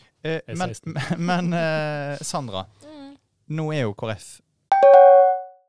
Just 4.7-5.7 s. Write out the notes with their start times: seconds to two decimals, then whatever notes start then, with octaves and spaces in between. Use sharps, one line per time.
4.72 G5
4.83 C#5
4.94 F#5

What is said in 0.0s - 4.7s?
Uh, men men uh, Sandra, Mm. nå er jo KrF